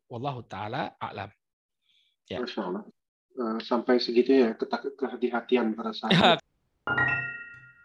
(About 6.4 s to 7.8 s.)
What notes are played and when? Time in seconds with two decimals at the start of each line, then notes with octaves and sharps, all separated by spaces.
6.87 F6
6.98 A#6
7.08 E7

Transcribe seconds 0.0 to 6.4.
Wallahu taala a'lam. Ya. Masya Allah. Eh, sampai segitu ya kehati-hatian para sahabat.